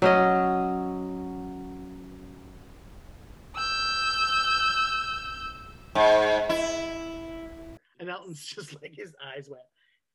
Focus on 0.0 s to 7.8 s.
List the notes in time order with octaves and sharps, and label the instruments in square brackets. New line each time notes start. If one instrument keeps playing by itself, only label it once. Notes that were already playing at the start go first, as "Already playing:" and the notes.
[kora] F#3 C#4 D#5
[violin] E6 G6
[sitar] G#2
E4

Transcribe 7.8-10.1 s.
And Elton's just like his eyes went.